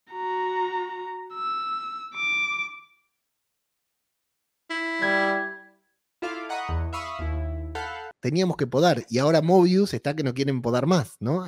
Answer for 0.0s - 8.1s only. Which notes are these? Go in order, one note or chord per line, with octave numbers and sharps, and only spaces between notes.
F#4 A#5
E6
D6
E4
G3 G#6
E4 F4 A4 F5 D6
D#5 F#5 A#5 B5 C#6 D#6
E2
E5 F5 B5 C#6 D#6 E6
D#2 E4
A4 F5 F#5 B5 F#6 G6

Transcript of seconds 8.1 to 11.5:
Teníamos que podar. Y ahora Mobius está que no quieren podar más, ¿no?